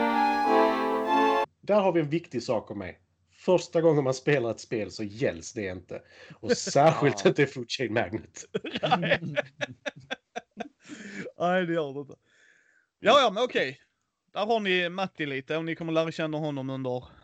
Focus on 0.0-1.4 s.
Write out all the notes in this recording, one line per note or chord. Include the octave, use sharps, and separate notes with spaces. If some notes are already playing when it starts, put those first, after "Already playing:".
Already playing: A#3 D4 G4
G#5
A3 C4 E4 G4
A3 C#4 F4 A5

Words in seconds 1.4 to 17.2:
där har vi en viktig sak om mig. Första gången man spelar ett spel så gälls det inte. Och särskilt det är Food Chain Magnet. Nej, det gör det inte. Ja, ja, men okej. Där har ni Matti lite och ni kommer lära känna honom under